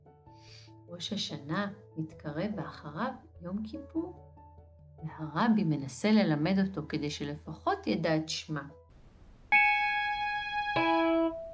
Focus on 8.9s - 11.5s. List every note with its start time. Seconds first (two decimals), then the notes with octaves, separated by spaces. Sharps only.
9.52 G#5 C#7 D#7 E7
10.76 E4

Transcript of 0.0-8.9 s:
ראש השנה מתקרב ואחריו יום כיפור. והרבי מנסה ללמד אותו כדי שלפחות ידע את שמה,